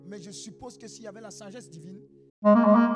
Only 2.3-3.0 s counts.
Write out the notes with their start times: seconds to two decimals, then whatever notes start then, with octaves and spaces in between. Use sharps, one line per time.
2.45 G#3
2.55 A#3
2.65 G#3
2.75 A#3